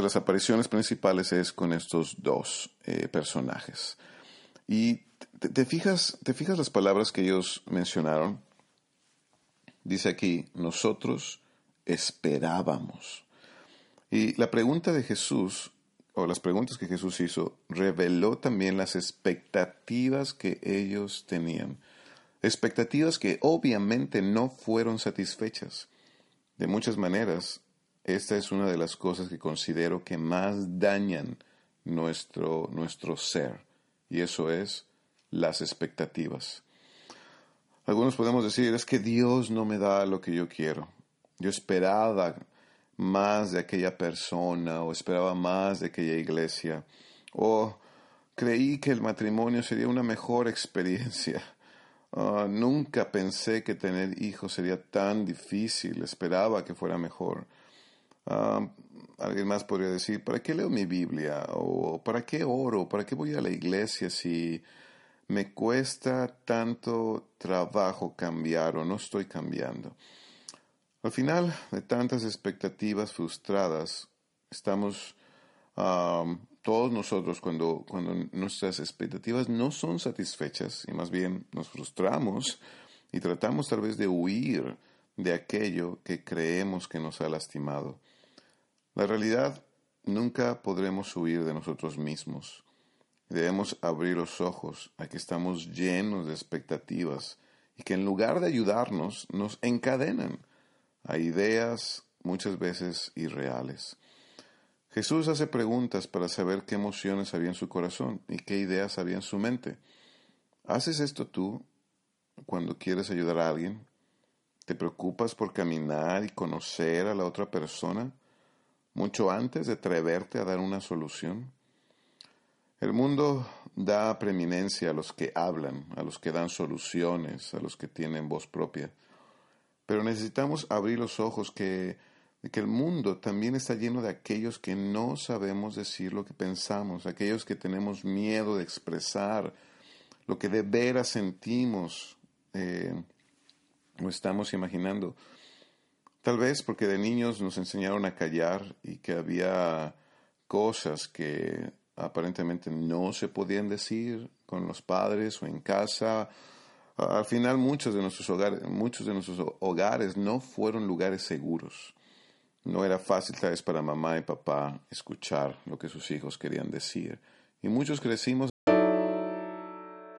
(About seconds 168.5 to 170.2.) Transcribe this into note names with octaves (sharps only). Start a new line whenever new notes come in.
F#3 D#4 E4 A4 D5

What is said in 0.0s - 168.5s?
de las apariciones principales es con estos dos eh, personajes. Y te, fijas, te fijas las palabras que ellos mencionaron. Dice aquí, nosotros esperábamos. Y la pregunta de Jesús, o las preguntas que Jesús hizo, reveló también las expectativas que ellos tenían expectativas que obviamente no fueron satisfechas. De muchas maneras, esta es una de las cosas que considero que más dañan nuestro, nuestro ser, y eso es las expectativas. Algunos podemos decir, es que Dios no me da lo que yo quiero. Yo esperaba más de aquella persona o esperaba más de aquella iglesia o creí que el matrimonio sería una mejor experiencia Ah, nunca pensé que tener hijos sería tan difícil, esperaba que fuera mejor. Ah, alguien más podría decir, ¿para qué leo mi Biblia? ¿O para qué oro? ¿Para qué voy a la iglesia si me cuesta tanto trabajo cambiar o no estoy cambiando? Al final de tantas expectativas frustradas, estamos ah, todos nosotros cuando, cuando nuestras expectativas no son satisfechas y más bien nos frustramos y tratamos tal vez de huir de aquello que creemos que nos ha lastimado. La realidad nunca podremos huir de nosotros mismos. Debemos abrir los ojos a que estamos llenos de expectativas y que en lugar de ayudarnos nos encadenan a ideas muchas veces irreales. Jesús hace preguntas para saber qué emociones había en su corazón y qué ideas había en su mente. ¿Haces esto tú cuando quieres ayudar a alguien? ¿Te preocupas por caminar y conocer a la otra persona mucho antes de atreverte a dar una solución? El mundo da preeminencia a los que hablan, a los que dan soluciones, a los que tienen voz propia. Pero necesitamos abrir los ojos que que el mundo también está lleno de aquellos que no sabemos decir lo que pensamos, aquellos que tenemos miedo de expresar lo que de veras sentimos eh, o estamos imaginando. Tal vez porque de niños nos enseñaron a callar y que había cosas que aparentemente no se podían decir con los padres o en casa. Al final muchos de nuestros hogares, muchos de nuestros hogares no fueron lugares seguros. No era fácil tal vez para mamá y papá escuchar lo que sus hijos querían decir. Y muchos crecimos